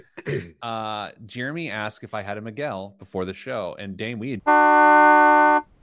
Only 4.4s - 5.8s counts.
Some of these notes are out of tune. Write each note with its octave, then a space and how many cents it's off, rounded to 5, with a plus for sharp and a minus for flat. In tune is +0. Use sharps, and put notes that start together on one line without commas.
D4 +35 F#4 +15